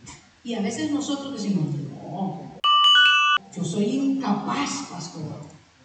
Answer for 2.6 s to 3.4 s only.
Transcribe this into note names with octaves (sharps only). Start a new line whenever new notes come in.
D6 F#7
F#7
F#6
E7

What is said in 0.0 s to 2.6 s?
Y a veces nosotros decimos, no,